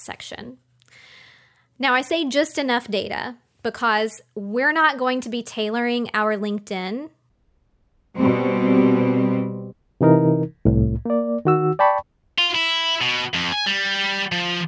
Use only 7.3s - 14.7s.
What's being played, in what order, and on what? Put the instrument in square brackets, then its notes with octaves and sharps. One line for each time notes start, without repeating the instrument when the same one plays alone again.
[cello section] B2 G3 C4
[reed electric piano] C3 E3 D#4 A#4
C2 A2
A#3 D5
D#3 F#4 E6
D5 G5 A5 B5 C#6
[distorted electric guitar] F4
E4
B2
F2
G#5
G3
F3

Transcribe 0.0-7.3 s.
section. Now, I say just enough data because we're not going to be tailoring our LinkedIn